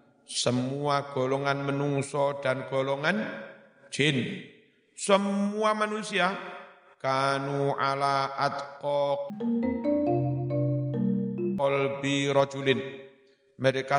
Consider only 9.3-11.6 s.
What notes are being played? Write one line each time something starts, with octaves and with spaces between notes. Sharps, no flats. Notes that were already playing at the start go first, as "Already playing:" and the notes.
Already playing: D3 G#3
A#3 A#4
F2 C4 C5
D4 D5
C3 F4 F5
C3 D4 D5
G3 A#3 A#4
G3 F4